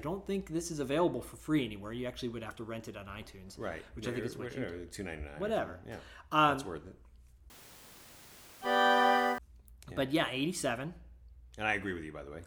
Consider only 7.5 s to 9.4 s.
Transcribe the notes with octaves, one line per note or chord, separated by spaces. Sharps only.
B3 G4 D5 G5 B5